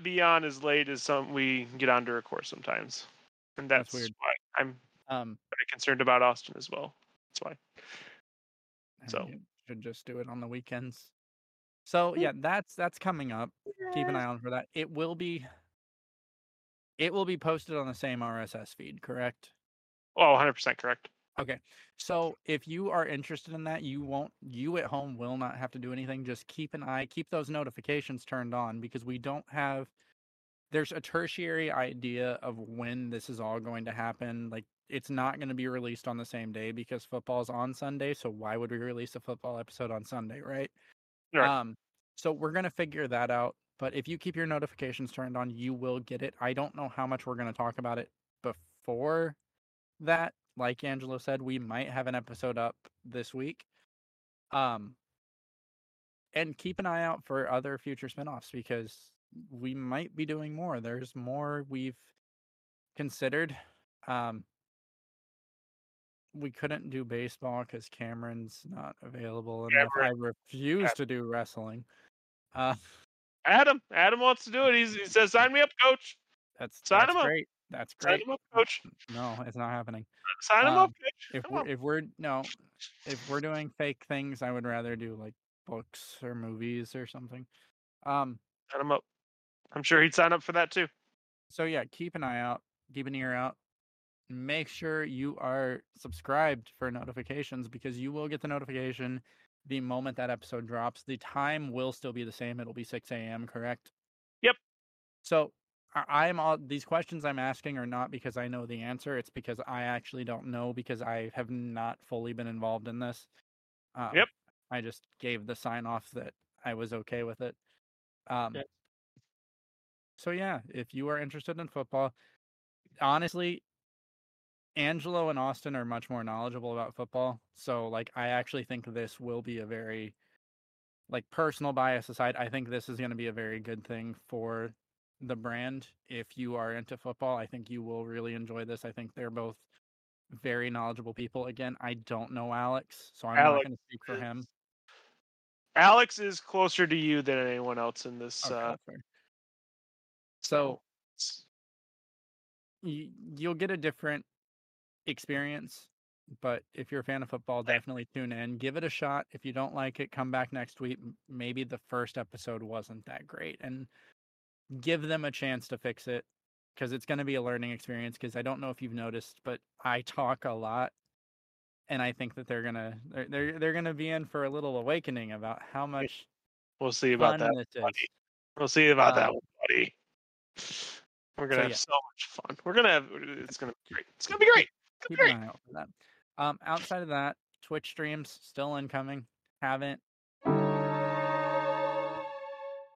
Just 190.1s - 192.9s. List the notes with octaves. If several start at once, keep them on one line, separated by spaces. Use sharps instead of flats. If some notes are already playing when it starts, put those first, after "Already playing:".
D3 G3 D#4 E4 C#5 A5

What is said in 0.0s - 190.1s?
be on as late as some we get on to record sometimes, and That's that's, weird. why I'm um very concerned about Austin as well. That's why. So- you should just do it on the weekends. So yeah, that's that's coming up. Keep an eye on for that. It will be it will be posted on the same RSS feed, correct? Oh, 100 percent correct. Okay. So if you are interested in that, you won't you at home will not have to do anything. Just keep an eye, keep those notifications turned on because we don't have there's a tertiary idea of when this is all going to happen. Like it's not going to be released on the same day because football's on Sunday, so why would we release a football episode on Sunday, right? Right. Um so we're going to figure that out, but if you keep your notifications turned on, you will get it. I don't know how much we're going to talk about it before that like angelo said we might have an episode up this week um and keep an eye out for other future spin-offs because we might be doing more there's more we've considered um we couldn't do baseball because cameron's not available and i refuse to do wrestling uh Adam, Adam wants to do it. He's, he says, "Sign me up, coach. that's, Sign that's him up. Great that's Sign great him up, coach. no it's not happening Sign him Um, up, coach. if Come we're on. if we're no if we're doing fake things i would rather do like books or movies or something um Sign him up. I'm sure he'd sign up for that too. so yeah keep an eye out keep an ear out make sure you are subscribed for notifications because you will get the notification the moment that episode drops the time will still be the same it'll be 6 a.m correct Yep. so i'm all these questions i'm asking are not because i know the answer it's because i actually don't know because i have not fully been involved in this um, Yep. i just gave the sign off that i was okay with it um, so yeah if you are interested in football honestly Angelo and Austin are much more knowledgeable about football. So like I actually think this will be a very like personal bias aside, I think this is going to be a very good thing for the brand. If you are into football, I think you will really enjoy this. I think they're both very knowledgeable people. Again, I don't know Alex, so I'm not going to speak for him. Alex is closer to you than anyone else in this. Okay, Uh, fair. So you, you'll get a different experience but if you're a fan of football definitely tune in give it a shot if you don't like it come back next week maybe the first episode wasn't that great and give them a chance to fix it because it's going to be a learning experience because i don't know if you've noticed but i talk a lot and i think that they're gonna they're they're, they're gonna be in for a little awakening about how much we'll see about that. buddy. We'll see about that Um, one, buddy. We're gonna so have yeah. so much fun. We're gonna have. It's gonna be great. It's gonna be great. It's keep an great. eye out for that. Um, outside of that, Twitch streams still incoming. Haven't